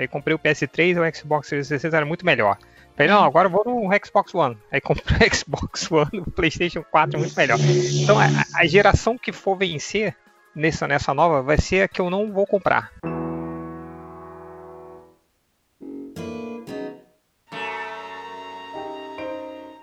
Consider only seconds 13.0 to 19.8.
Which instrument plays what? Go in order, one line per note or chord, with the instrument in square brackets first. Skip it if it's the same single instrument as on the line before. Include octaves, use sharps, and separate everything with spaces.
[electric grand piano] E2 E3 F#3 F#4 E7
[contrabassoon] F#1
[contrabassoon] A2 [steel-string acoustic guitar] A#3 D4 B4
[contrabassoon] C#3 [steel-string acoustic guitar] F#3 B3 D#4
[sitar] F#2 A3 [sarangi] A#5
[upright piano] D#4 G4 G5
D#4 C5 D7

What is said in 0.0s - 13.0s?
Aí comprei o PS3 e o Xbox 360 era muito melhor. Falei, não, agora eu vou no Xbox One. Aí comprei o Xbox One, o PlayStation 4 é muito melhor. Então a, a geração que for vencer nessa, nessa nova vai ser a que eu não vou comprar.